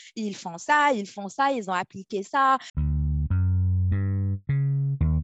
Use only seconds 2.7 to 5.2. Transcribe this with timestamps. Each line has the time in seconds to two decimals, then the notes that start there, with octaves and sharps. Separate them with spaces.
2.77 D2
3.30 F#2
3.91 G2
4.49 C#3
5.00 D#2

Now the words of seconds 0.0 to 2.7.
Ils font ça, ils font ça, ils ont appliqué ça.